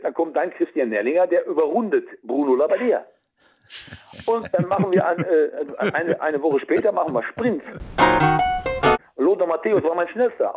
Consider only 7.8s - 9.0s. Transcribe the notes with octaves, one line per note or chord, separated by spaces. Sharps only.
A#2 F#3 D4 D#4 C5 A#5
D#3 F#4
F#5
C5
A#3 B3 F#4 A4 C#5 D#5